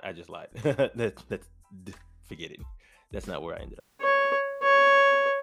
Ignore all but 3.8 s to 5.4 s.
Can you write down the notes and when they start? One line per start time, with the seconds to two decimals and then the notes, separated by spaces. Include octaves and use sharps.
4.02 C#5
4.63 C#5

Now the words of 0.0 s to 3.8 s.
I just lied. that, that's forget it. That's not where I ended